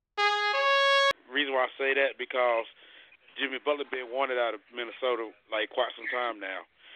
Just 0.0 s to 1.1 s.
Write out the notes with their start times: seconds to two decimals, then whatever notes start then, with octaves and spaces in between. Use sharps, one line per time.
0.18 G#4
0.54 C#5